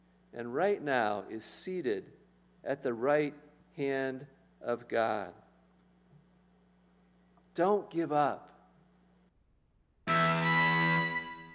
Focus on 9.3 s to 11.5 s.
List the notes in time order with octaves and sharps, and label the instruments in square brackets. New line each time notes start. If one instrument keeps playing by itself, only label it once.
[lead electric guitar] E2 [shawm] E5
[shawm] B5